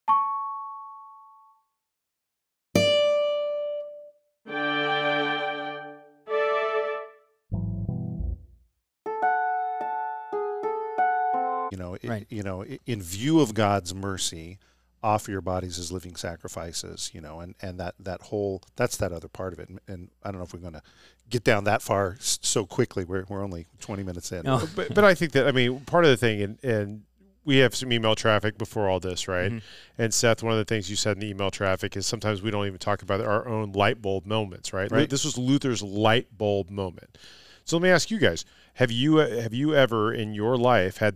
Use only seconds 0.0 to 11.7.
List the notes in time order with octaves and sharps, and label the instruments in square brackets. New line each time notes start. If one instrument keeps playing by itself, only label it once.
[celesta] A5 C#6
[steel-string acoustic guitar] D5
[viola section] D3 D5 G5
A4 D5 E5
[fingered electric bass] A1 G#2 E3 F#3
G2 B2 E3 G3
A#1 E2
[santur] A4
F#5
A5
G#4
A4
F#5
C4